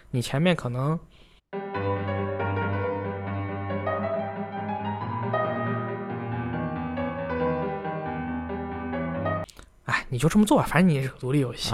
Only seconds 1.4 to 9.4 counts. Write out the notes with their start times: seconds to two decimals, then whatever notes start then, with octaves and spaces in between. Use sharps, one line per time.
1.53 G3
1.74 G2 B4
1.96 G3
2.08 C#5
2.18 G3
2.39 G2 A#4
2.56 A#4
2.62 G2
2.73 B4
2.83 G2
3.05 G3
3.27 G2
3.49 G3
3.70 G3 C#5
3.86 D#5
3.92 G#2
4.03 E5
4.14 G3
4.19 G5
4.36 G3
4.52 G5
4.57 G#2
4.69 G#5
4.80 G#2
4.85 A#5
5.01 A#2 B5
5.23 G3
5.33 D#5
5.45 A#2
5.66 G3
5.88 G3
6.10 A#2
6.32 E2
6.53 D#3
6.75 E2
6.97 E2 C#5
7.18 E2
7.30 B4
7.40 D#3
7.62 G3
7.84 D#3
8.06 E2
8.27 E2
8.49 G3
8.71 E2
8.93 E3 C#5
9.14 G2
9.25 D#5